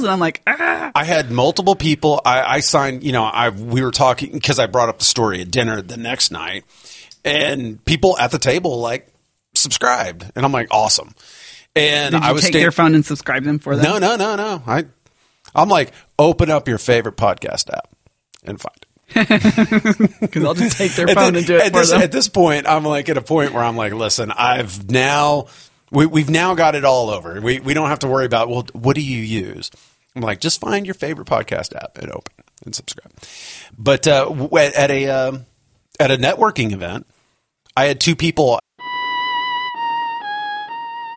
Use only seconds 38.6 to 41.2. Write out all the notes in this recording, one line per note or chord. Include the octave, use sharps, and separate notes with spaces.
B5
A#5
G#5
A#5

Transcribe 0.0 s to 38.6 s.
and I'm like, ah. I had multiple people. I, I signed, you know, I we were talking because I brought up the story at dinner the next night, and people at the table like subscribed, and I'm like, awesome. And you I was take sta- their phone and subscribe them for them? no, no, no, no. I, I'm like, open up your favorite podcast app and find it. because I'll just take their phone thi- and do it at for this, them. At this point, I'm like at a point where I'm like, listen, I've now we, we've now got it all over. We we don't have to worry about well, what do you use? I'm like, just find your favorite podcast app and open and subscribe. But uh, at, at a um, at a networking event, I had two people